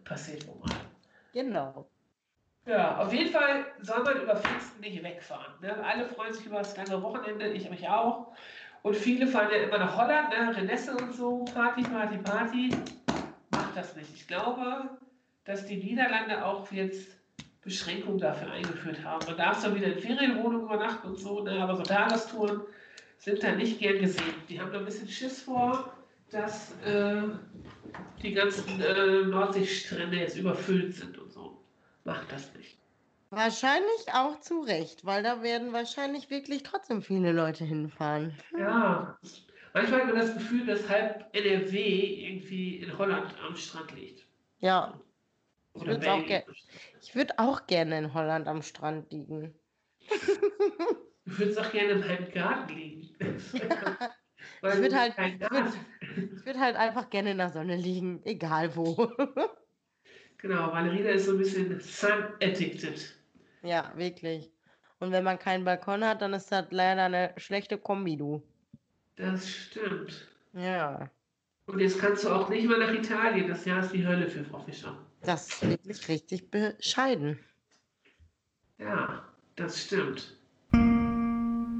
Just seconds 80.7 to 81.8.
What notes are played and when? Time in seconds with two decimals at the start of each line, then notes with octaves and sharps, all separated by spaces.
80.74 A#3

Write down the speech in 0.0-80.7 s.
Passiert wohl mal. genau. Ja, auf jeden Fall soll man über Pfingsten nicht wegfahren. Ne? Alle freuen sich über das lange Wochenende, ich mich auch. Und viele fahren ja immer nach Holland, ne? Renesse und so, Party, Party, Party. Macht das nicht. Ich glaube, dass die Niederlande auch jetzt Beschränkungen dafür eingeführt haben. Man darf zwar wieder in Ferienwohnungen übernachten und so, ne? aber so Tagestouren sind da nicht gern gesehen. Die haben da ein bisschen Schiss vor, dass äh, die ganzen äh, Nordseestrände jetzt überfüllt sind und so. Macht das nicht. Wahrscheinlich auch zu Recht, weil da werden wahrscheinlich wirklich trotzdem viele Leute hinfahren. Ja. Manchmal hat man das Gefühl, dass halb NRW irgendwie in Holland am Strand liegt. Ja, Oder würd's auch ich würde auch gerne in Holland am Strand liegen. Du würdest auch gerne in meinem Garten liegen. Ich würd du halt- ich würd- Ich würde halt einfach gerne in der Sonne liegen, egal wo. Genau, Valerina ist so ein bisschen sun-addicted. ja, wirklich. Und wenn man keinen Balkon hat, dann ist das leider eine schlechte Kombi, du. Das stimmt. Ja. Und jetzt kannst du auch nicht mehr nach Italien. Das Jahr ist die Hölle für Frau Fischer. Das ist wirklich richtig bescheiden. Ja, das stimmt.